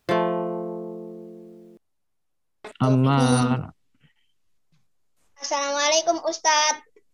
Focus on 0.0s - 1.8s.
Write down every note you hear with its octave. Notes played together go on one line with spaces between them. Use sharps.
F3 A3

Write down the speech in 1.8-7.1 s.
Ammar. Assalamualaikum Ustaz.